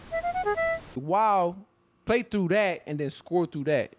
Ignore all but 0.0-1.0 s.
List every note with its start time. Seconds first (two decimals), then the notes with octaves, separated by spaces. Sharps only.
0.12 E5
0.23 F5
0.34 F#5
0.45 G#4
0.56 E5